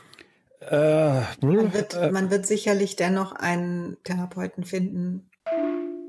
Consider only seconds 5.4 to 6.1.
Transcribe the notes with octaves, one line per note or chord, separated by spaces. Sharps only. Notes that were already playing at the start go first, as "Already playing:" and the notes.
E5
E4
D4
F4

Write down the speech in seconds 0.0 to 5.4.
Äh, man, wird, äh, man wird sicherlich dennoch einen Therapeuten finden.